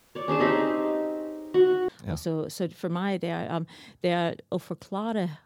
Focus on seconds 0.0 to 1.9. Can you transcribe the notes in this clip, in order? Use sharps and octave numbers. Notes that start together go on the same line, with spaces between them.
C#5 D5
C#4 D4 G#4 A5
C4 D#4 G4 G#4
F#4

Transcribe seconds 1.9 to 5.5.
Ja. Og så, så for meg det er, um, det er å forklare